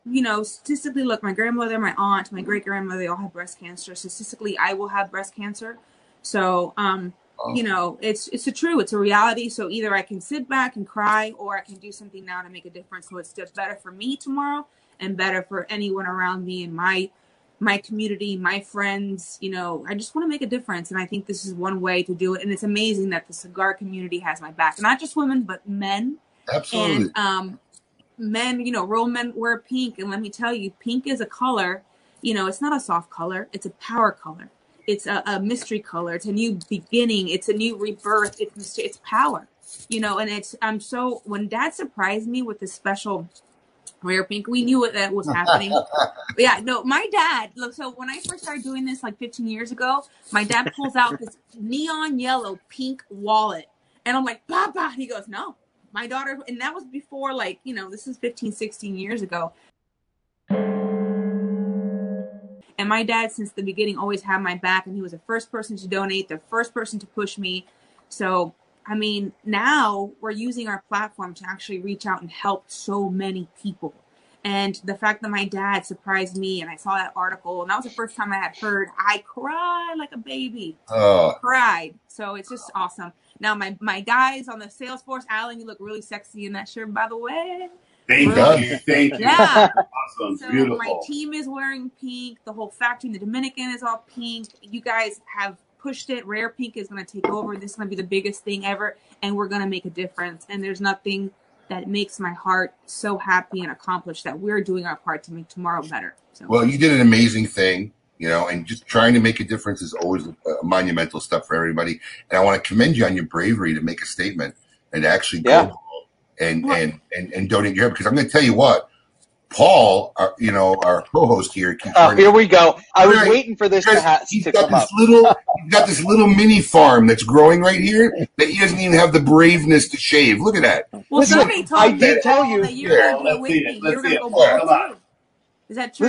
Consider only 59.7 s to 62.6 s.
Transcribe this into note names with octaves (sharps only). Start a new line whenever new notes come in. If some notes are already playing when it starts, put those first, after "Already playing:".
G3 G#3 A4 C5 E5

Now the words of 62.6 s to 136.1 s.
And my dad, since the beginning, always had my back, and he was the first person to donate, the first person to push me. So, I mean, now we're using our platform to actually reach out and help so many people. And the fact that my dad surprised me and I saw that article, and that was the first time I had heard, I cried like a baby. Oh. Cried. So it's just awesome. Now, my, my guys on the Salesforce, Alan, you look really sexy in that shirt, by the way. Thank Really- you. Thank you. Yeah. Awesome. So my team is wearing pink. The whole factory in the Dominican is all pink. You guys have pushed it. Rare Pink is going to take over. This is going to be the biggest thing ever, and we're going to make a difference. And there's nothing that makes my heart so happy and accomplished that we're doing our part to make tomorrow better. So Well, you did an amazing thing, you know, and just trying to make a difference is always a monumental step for everybody. And I want to commend you on your bravery to make a statement and to actually go Yeah. and, and, and, and donate your hair because I'm going to tell you what, Paul, our, you know, our co-host here, keeps Oh, here we go. I was Right. waiting for this to, Because ha- he's to got come this up. little, he's got this little mini farm that's growing right here that he doesn't even have the braveness to shave. Look at that. well, Listen, somebody told I me did tell you. that you're Yeah, going to let's with see me. it. Let's You're see going to go bald Is that true?